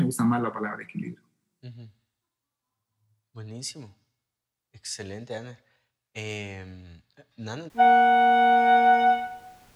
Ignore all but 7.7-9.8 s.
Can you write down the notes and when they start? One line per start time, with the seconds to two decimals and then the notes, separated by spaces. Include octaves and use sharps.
7.78 A#3 F#5